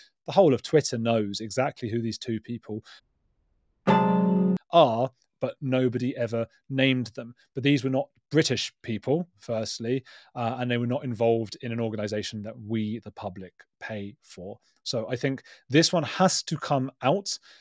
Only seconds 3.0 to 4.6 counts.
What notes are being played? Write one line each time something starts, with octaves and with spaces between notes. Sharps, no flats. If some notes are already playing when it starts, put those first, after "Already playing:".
D2 C3 F#3 G#3 D5 A5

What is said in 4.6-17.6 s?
are but nobody ever named them. But these were not British people, firstly, uh, and they were not involved in an organization that we, the public, pay for. So I think this one has to come out.